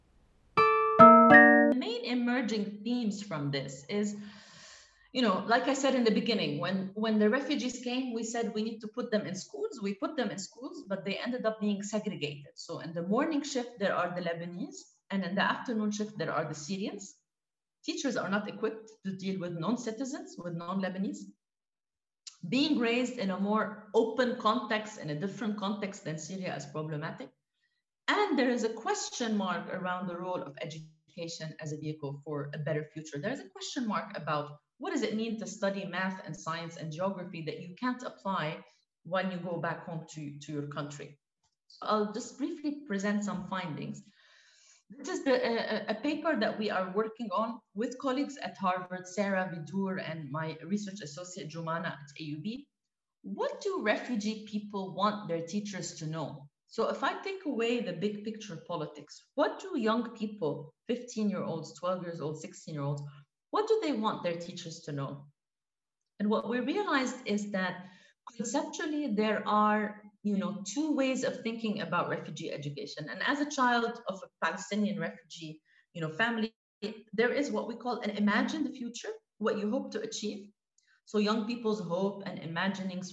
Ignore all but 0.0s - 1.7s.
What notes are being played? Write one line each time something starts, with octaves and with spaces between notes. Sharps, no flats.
A4 D6
A#3 E5 E6
D4 F#5 G#6 A#6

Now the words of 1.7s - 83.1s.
main emerging themes from this is you know, like I said in the beginning, when, when the refugees came, we said we need to put them in schools. We put them in schools, but they ended up being segregated. So in the morning shift, there are the Lebanese, and in the afternoon shift, there are the Syrians. Teachers are not equipped to deal with non-citizens, with non-Lebanese. Being raised in a more open context, in a different context than Syria is problematic. And there is a question mark around the role of education as a vehicle for a better future. There is a question mark about what does it mean to study math and science and geography that you can't apply when you go back home to, to your country? So I'll just briefly present some findings. This is the, a, a, paper that we are working on with colleagues at Harvard, Sarah Vidur, and my research associate Jumana at AUB. What do refugee people want their teachers to know? So if I take away the big picture politics, what do young people, 15 year olds, 12 years old, 16 year olds, what do they want their teachers to know? And what we realized is that conceptually there are you know two ways of thinking about refugee education. And as a child of a palestinian refugee you know family there is what we call an imagined future what you hope to achieve. So young people's hope and imaginings